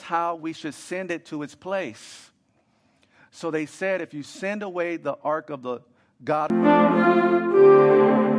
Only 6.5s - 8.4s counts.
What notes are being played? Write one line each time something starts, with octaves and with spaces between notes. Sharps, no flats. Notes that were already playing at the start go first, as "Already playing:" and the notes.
Already playing: F3 A3 C4
D4
F4
D3 A3 C4 G4